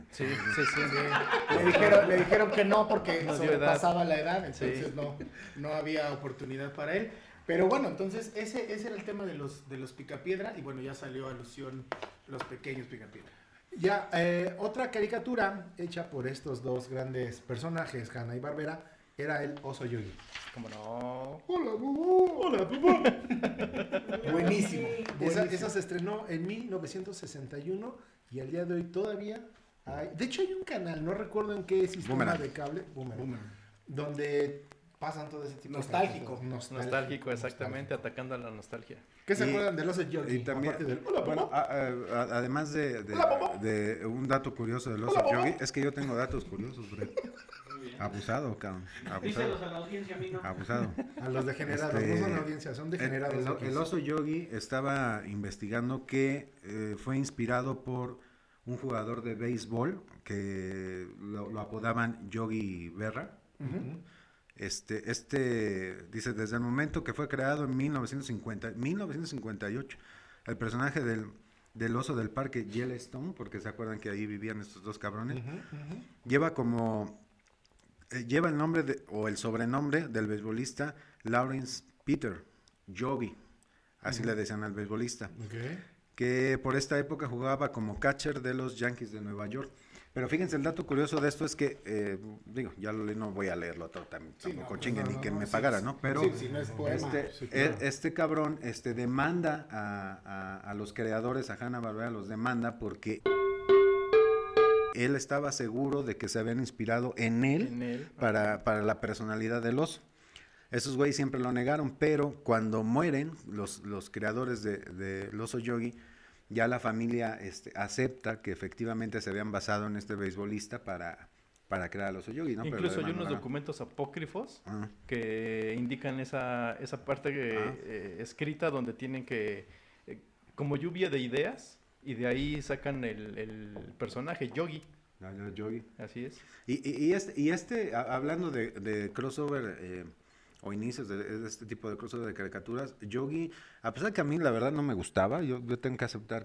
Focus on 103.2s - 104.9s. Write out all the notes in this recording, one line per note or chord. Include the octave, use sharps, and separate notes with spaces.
G4
G4
A4
A4